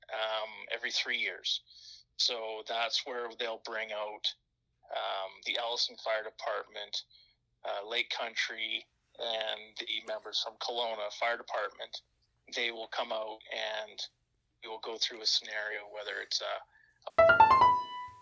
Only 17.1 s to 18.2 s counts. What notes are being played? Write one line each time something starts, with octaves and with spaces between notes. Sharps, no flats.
E5
F6
A5
C6
B5